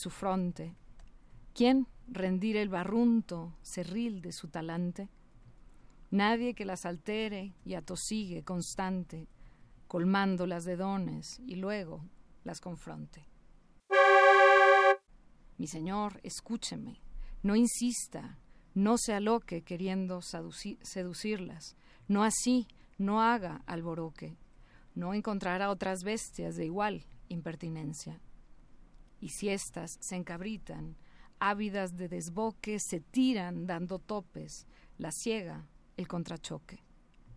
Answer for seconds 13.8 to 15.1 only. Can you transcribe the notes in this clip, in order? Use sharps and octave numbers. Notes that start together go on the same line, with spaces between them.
G4 C#5 G5